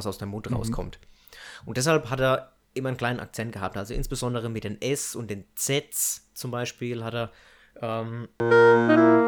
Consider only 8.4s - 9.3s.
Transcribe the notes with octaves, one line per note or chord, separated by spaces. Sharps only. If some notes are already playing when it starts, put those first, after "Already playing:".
Already playing: A#2
A#4
A#3
D#4
E4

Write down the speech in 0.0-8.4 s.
aus deinem Mund mhm. rauskommt. Und deshalb hat er immer einen kleinen Akzent gehabt. Also insbesondere mit den S und den Zs zum Beispiel hat er, ähm,